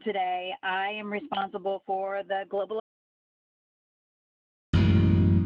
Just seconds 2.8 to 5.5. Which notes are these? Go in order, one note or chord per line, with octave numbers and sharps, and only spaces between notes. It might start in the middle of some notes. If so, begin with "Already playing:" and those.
A1 F#2 B2 G#3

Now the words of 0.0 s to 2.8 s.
today. I am responsible for the global